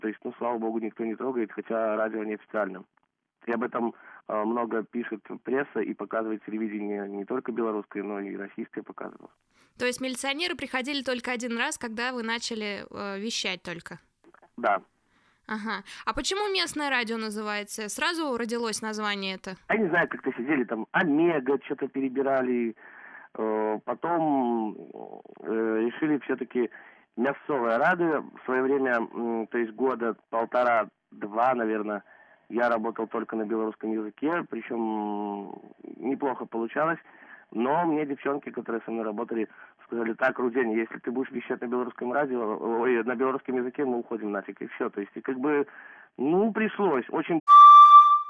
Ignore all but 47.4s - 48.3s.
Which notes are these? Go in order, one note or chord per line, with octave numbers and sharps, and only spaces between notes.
D6